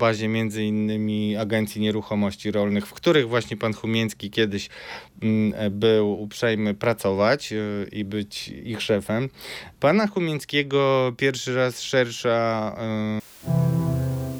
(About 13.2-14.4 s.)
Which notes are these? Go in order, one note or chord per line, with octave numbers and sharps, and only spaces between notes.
F2 C3 E3
E2 C3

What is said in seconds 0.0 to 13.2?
bazie między innymi Agencji Nieruchomości Rolnych, w których właśnie pan Humięcki kiedyś mm, był uprzejmy pracować e, i być ich szefem. Pana Humięckiego pierwszy raz szersza